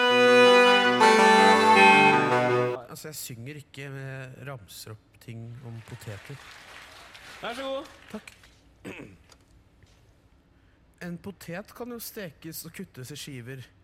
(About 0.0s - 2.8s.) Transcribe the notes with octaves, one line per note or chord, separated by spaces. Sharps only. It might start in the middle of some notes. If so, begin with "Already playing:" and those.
Already playing: B3 B4
B2
B2
G3
G3
B2
G3 A3 A4
G3
G2
G2
G3
D3
B2
B2
B2